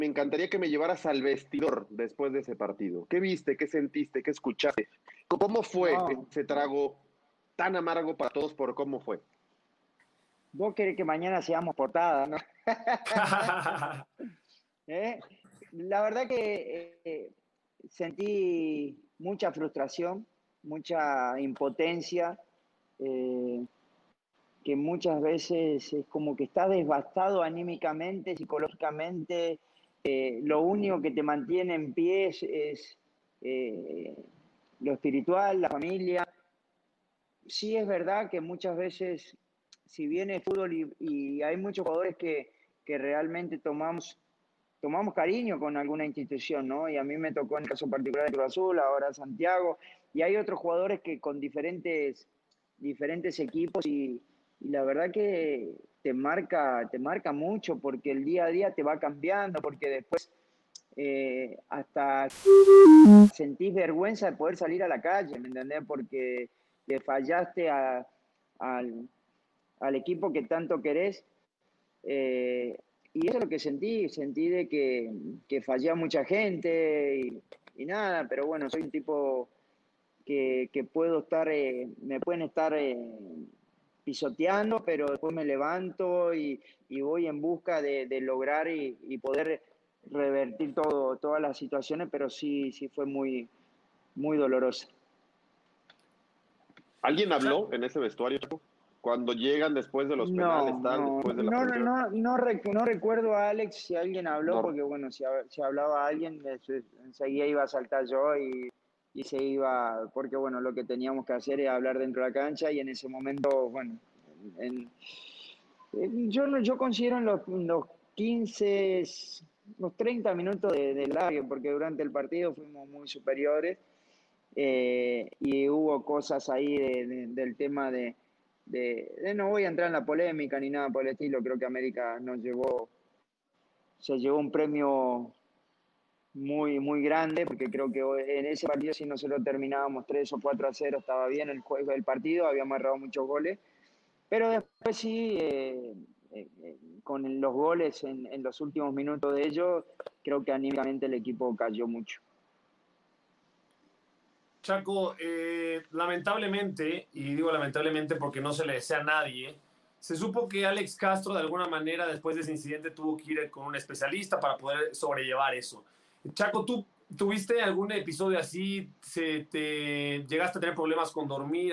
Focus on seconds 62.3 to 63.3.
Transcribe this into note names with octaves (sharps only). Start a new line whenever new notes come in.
G4
G4
D#4
G#3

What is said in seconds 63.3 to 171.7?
sentís vergüenza de poder salir a la calle, ¿me entendés? Porque le fallaste a- al, al equipo que tanto querés. Eh, y eso es lo que sentí, sentí de que, que fallé a mucha gente y, nada, pero bueno, soy un tipo que, que puedo estar, eh, me pueden estar eh, pisoteando, pero después me levanto y, y voy en busca de, de lograr y, y poder revertir todo, todas las situaciones, pero sí, sí fue muy, muy dolorosa. ¿Alguien habló en ese vestuario? Cuando llegan después de los penales, tal, no, después de la no, no, no, rec- no recuerdo a Alex si alguien habló, No. porque bueno, si, hab- si hablaba alguien, eso- enseguida iba a saltar yo y, y se iba, porque bueno, lo que teníamos que hacer era hablar dentro de la cancha y en ese momento, bueno, en- en- yo, no- yo considero en los, los 15, los 30 minutos de, de largo, porque durante el partido fuimos muy superiores eh, y hubo cosas ahí de- de- del tema de, de- no voy a entrar en la polémica ni nada por el estilo, creo que América nos llevó, se llevó un premio muy, muy grande, porque creo que en ese partido si nosotros terminábamos 3 o 4 a 0 estaba bien el juego del partido, habíamos errado muchos goles, pero después sí, eh, eh, con los goles en, en los últimos minutos de ellos, creo que anímicamente el equipo cayó mucho. Chaco, eh, lamentablemente, y digo lamentablemente porque no se le desea a nadie, se supo que Alex Castro de alguna manera después de ese incidente tuvo que ir con un especialista para poder sobrellevar eso. Chaco, ¿tú tuviste algún episodio así? ¿Se te llegaste a tener problemas con dormir,